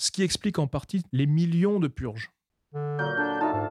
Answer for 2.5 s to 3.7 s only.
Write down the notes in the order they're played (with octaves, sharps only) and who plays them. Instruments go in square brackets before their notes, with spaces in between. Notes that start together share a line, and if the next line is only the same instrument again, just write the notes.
[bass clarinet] D3
[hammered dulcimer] A#2 F#3 A#4 [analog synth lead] G6
[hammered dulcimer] D3 [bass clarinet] D4
[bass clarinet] D#4 [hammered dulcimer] F4 E5 [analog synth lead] A5
[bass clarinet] G#2 [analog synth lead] A5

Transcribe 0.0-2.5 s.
Ce qui explique en partie les millions de purges